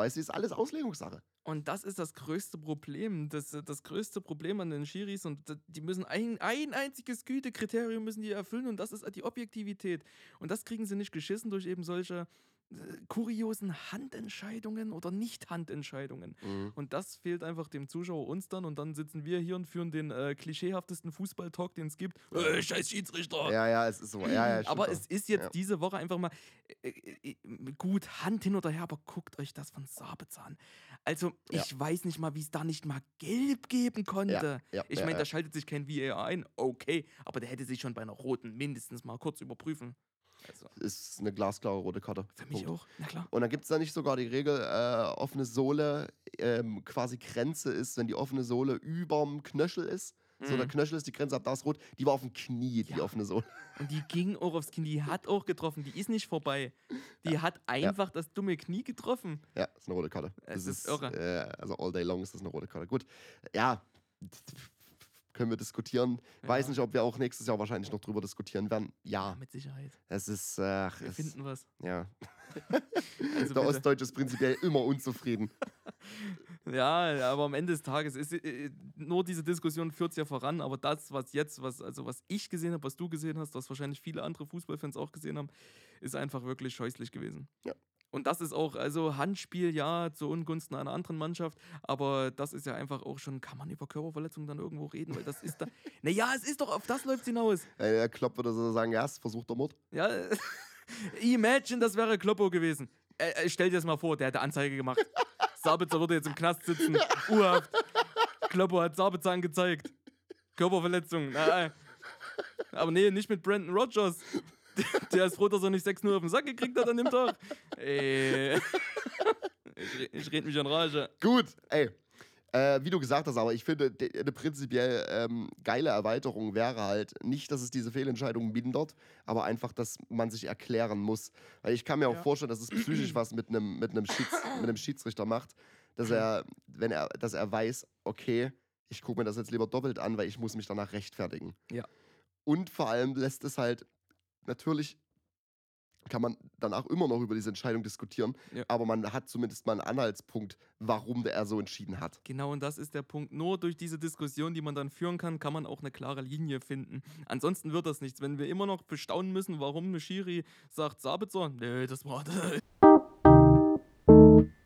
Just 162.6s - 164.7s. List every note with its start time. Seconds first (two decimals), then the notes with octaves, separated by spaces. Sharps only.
162.83 D#4 G4
163.25 D2 C3 D#3 D#4 G4
164.08 D#2 D#3 A3 D#4 A4